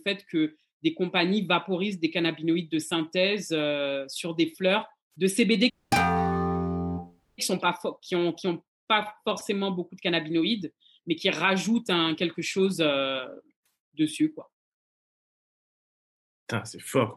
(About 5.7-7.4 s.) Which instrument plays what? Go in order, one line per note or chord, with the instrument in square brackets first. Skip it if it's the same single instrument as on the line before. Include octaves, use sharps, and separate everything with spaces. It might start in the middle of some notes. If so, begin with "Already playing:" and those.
[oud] F2 G4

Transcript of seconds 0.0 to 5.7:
fait que des compagnies vaporisent des cannabinoïdes de synthèse euh, sur des fleurs de CBD